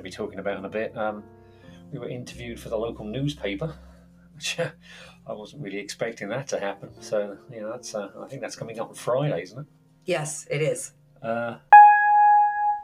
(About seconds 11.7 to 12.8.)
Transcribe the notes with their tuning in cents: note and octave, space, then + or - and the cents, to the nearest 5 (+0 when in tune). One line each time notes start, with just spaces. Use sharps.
G#5 +0